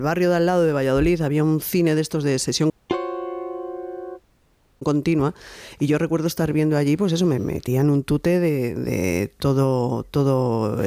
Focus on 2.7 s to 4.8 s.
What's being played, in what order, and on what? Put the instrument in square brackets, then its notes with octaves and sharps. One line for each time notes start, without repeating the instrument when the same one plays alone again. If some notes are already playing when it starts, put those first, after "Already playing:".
[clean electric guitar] F4 F#4 C5 C#5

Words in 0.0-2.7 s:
barrio de al lado de Valladolid había un cine de estos de sesión